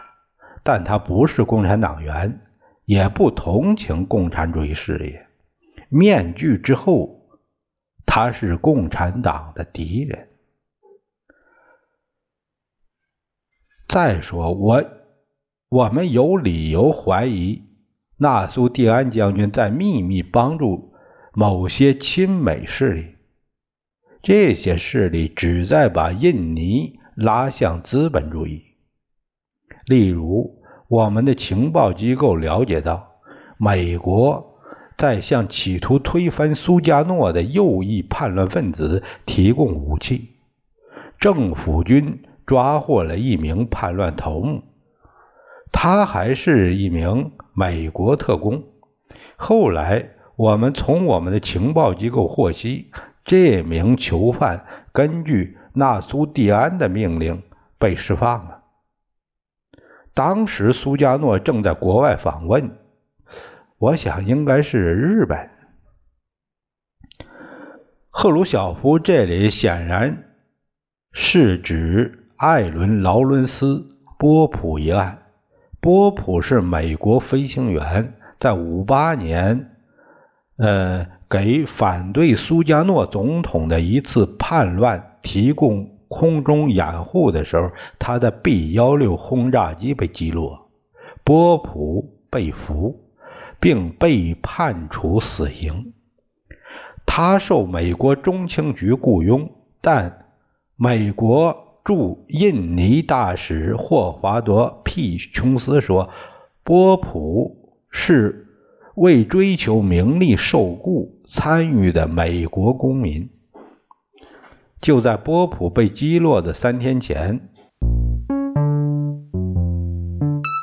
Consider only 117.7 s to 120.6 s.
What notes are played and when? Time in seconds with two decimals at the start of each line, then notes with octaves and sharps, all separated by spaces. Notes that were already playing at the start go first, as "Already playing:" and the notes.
117.82 A#1
118.30 C#4
118.56 D3
119.34 F#2
119.56 F2
120.21 D3
120.44 E6